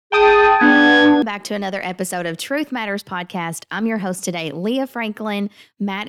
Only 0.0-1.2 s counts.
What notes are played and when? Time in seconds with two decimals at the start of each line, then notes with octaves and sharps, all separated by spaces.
0.12 G#4 G5 A5 D#6
0.61 B3 D4 G#6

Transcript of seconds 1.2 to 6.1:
back to another episode of Truth Matters Podcast. I'm your host today, Leah Franklin. Matt